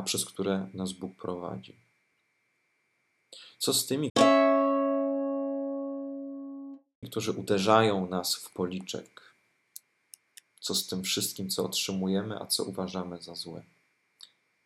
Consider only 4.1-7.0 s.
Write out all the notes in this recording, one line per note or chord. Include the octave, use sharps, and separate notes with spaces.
C#4 C#5 E5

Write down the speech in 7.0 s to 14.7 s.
którzy uderzają nas w policzek? Co z tym wszystkim, co otrzymujemy, a co uważamy za złe?